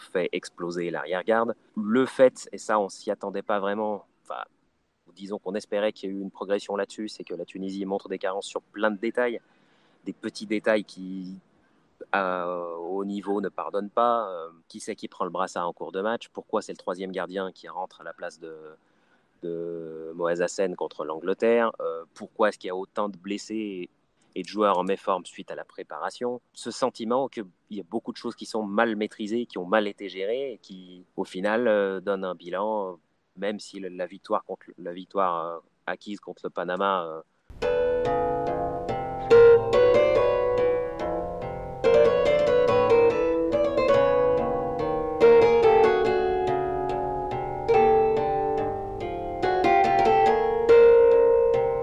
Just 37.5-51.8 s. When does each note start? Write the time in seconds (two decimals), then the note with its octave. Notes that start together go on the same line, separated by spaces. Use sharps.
37.62 E2 A4 B4
38.05 C#3
38.47 F2
38.89 C3
39.30 A2 A#4 C5
39.73 F#3 B4 C#5
39.94 C5 D5
40.15 G#2 B4 C#5
40.58 E3
40.99 F2
41.42 C3
41.84 F2 A#4 C5
41.94 D5
42.04 B4 C#5
42.25 D3 C5 D5
42.39 C5
42.47 B4 C#5
42.68 A2 B4 C#5
42.90 A#4 C5
43.10 E3 A4 B4
43.52 E2 D5
43.64 C#5
43.77 C5
43.88 B4 C#5
43.94 C#3
44.37 D#2
44.79 D#3
45.21 D#2 A#4 C5
45.41 G#4 A#4
45.63 C#3 G4 A4
45.84 F#4 G#4
46.05 D2 F#4 G#4
46.47 C#3
46.89 D2
47.31 C3
47.68 A#4
47.74 D#2 G4 A4
48.17 D3
48.57 G#2
49.00 F3
49.43 D2 F#4 G#4
49.64 F4 G4
49.84 C3 F4 G4
49.99 A#4
50.05 G4 A4
50.26 D#2 G#4 A#4
50.69 D3 A#4 C5
51.11 D2
51.54 C3